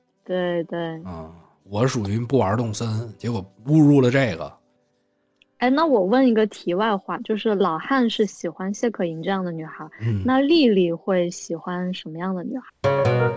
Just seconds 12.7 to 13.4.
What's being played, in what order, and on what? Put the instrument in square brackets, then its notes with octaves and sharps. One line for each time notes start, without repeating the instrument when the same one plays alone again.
[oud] C#3 [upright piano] C#5
[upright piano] C#5
[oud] B2
[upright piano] A#4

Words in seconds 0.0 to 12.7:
对对，嗯，我属于不玩动森，结果误入了这个。哎，那我问一个题外话，就是老汉是喜欢谢可寅这样的女孩，嗯，那丽丽会喜欢什么样的女孩？